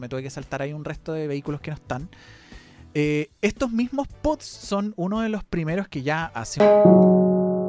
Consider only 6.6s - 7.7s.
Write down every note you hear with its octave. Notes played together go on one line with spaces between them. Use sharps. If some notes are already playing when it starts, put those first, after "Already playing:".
Already playing: G#3
F#3